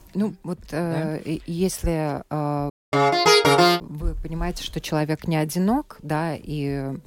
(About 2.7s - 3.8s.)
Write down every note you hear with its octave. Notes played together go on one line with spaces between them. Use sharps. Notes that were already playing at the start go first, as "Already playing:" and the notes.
C#3
F4
G#4 A#4
C#3 A#4
F3 F4